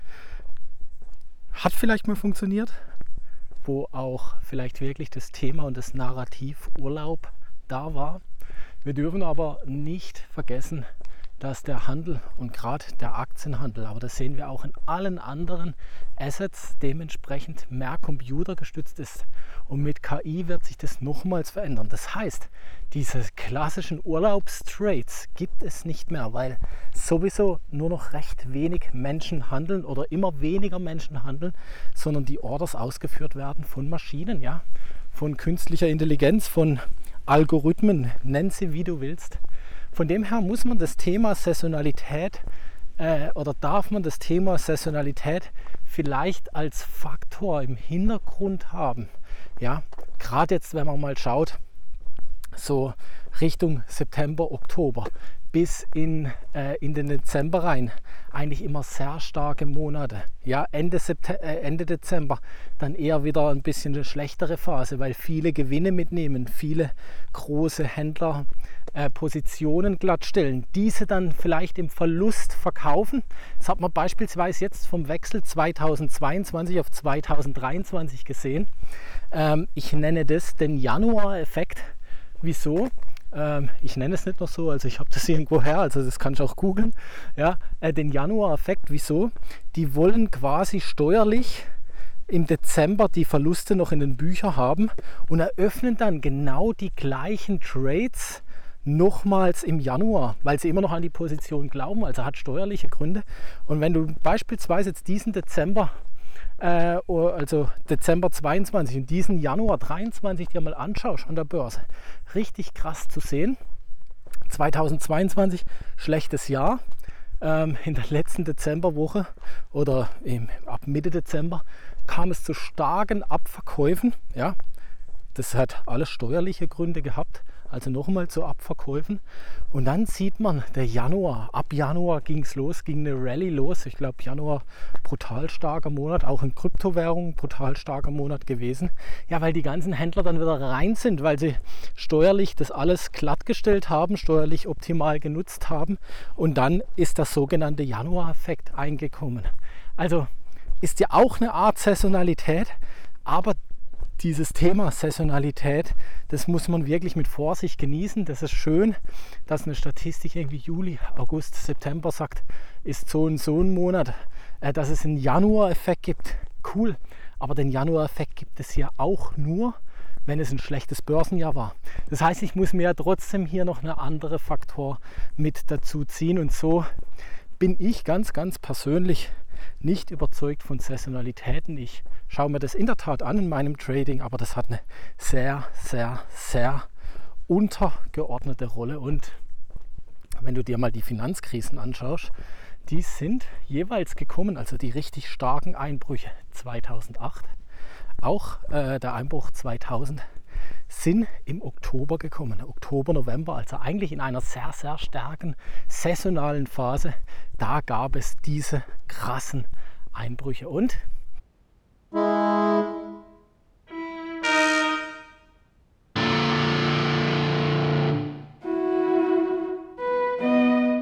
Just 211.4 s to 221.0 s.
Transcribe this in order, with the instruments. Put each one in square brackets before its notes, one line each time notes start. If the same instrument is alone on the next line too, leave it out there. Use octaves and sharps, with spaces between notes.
[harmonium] G#3 E4
[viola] E4
[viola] D#4 D#5 [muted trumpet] A#4
[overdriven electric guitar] A#2 D3
[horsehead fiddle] E4 F#4
B4
B3 D#5